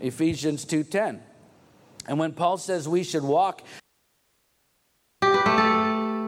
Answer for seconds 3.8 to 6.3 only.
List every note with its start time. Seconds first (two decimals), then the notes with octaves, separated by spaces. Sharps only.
5.22 G4
5.34 B4
5.46 A3
5.58 A4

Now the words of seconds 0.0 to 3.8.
Ephesians 2:10. And when Paul says we should walk